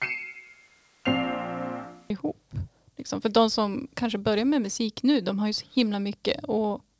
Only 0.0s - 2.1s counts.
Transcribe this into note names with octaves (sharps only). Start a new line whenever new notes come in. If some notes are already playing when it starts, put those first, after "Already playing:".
C7 C#7 D#7 E7
A#1 C4 C7 F7